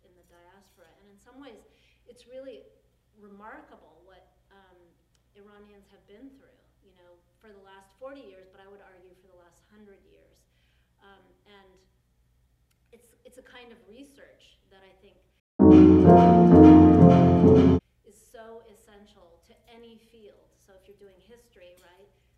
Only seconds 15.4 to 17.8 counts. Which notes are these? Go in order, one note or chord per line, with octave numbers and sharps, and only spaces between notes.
F2 D#3 F#3
F3 A#3 F4
F2 D#3 A#3 F4
F2 C3 F3
F2 C#3 F#3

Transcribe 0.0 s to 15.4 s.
in the diaspora. And in some ways, it's really remarkable what um, Iranians have been through, you know, for the last 40 years, but I would argue for the last 100 years. Um, and it's, it's a kind of research that I think